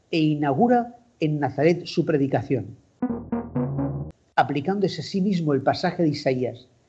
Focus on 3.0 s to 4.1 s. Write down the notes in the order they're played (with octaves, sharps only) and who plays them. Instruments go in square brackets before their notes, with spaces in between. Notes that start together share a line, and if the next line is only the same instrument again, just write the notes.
[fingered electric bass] B3
E1 A#3
E1 A#3
C#3 B3
D#2 C#4